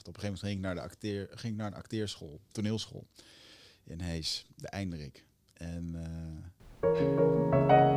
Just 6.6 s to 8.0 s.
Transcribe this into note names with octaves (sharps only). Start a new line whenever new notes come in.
E3 A#4 C#5
C#3
E3 A#4 C#5
A#3
C#2 C#5 E5
C#3 D#5 F#5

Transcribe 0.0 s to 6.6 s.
Op een gegeven moment ging ik naar de, acteer, ging ik naar een acteerschool, toneelschool in Hees, de Eindrik. En